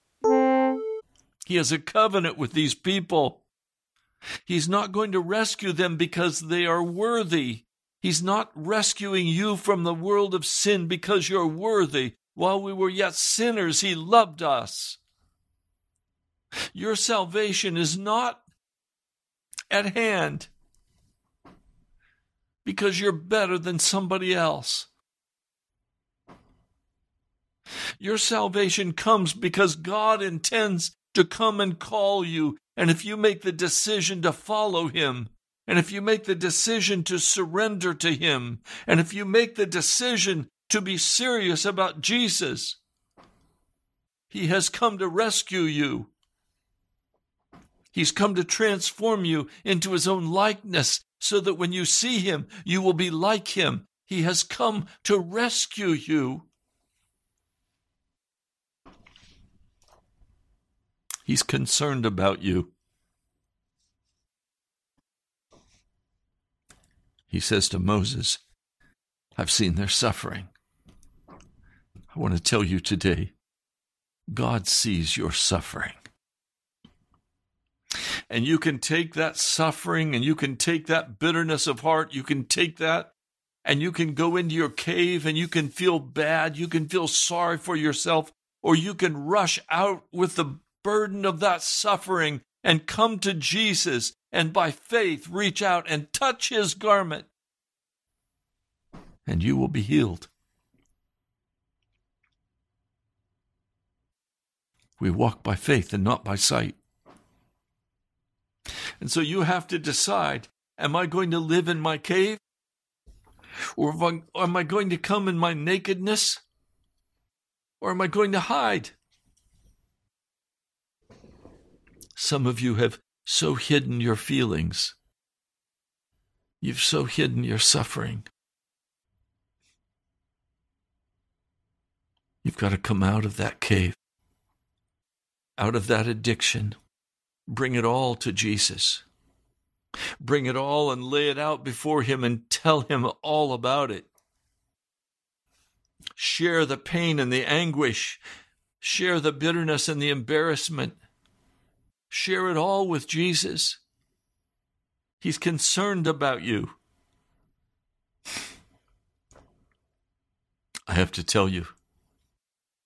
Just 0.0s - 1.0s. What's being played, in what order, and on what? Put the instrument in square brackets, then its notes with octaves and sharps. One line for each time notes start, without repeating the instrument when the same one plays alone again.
[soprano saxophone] C4 [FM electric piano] A4